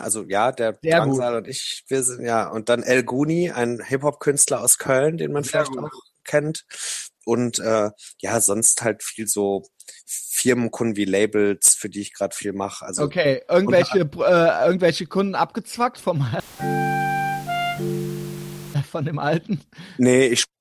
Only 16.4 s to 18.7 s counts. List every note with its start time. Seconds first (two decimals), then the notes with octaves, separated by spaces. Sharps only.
16.60 D3 G3 C4 F4 A4 G5
17.47 F5
17.76 D3 G3 F4 A4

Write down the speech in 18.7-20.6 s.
von dem alten? nee, ich